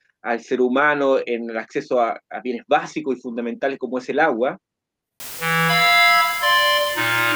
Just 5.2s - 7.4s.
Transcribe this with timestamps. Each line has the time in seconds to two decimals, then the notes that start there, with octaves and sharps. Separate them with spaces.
5.40 E3
5.69 F5 B5 E6 G#6
6.42 D5 C6
6.96 A#2 D#4